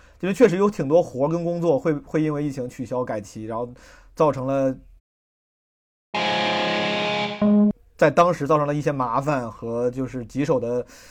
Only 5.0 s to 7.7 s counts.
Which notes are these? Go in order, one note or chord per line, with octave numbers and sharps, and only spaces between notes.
F3 G#3
G#3